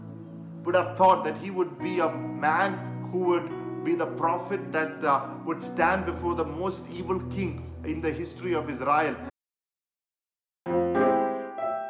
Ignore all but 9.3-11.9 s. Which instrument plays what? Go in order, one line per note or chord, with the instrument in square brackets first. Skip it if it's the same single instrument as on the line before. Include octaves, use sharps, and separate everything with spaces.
[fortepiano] F2
[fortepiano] G#3 C4 E4 [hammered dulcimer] G4
[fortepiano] E5